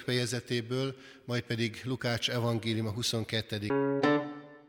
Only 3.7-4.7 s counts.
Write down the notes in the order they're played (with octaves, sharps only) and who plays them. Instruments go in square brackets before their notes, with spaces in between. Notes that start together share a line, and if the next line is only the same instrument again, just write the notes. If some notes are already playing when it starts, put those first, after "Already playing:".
Already playing: [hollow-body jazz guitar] C#3 C#4
D3 D4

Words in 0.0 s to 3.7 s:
fejezetéből, majd pedig Lukács evangélium a 22.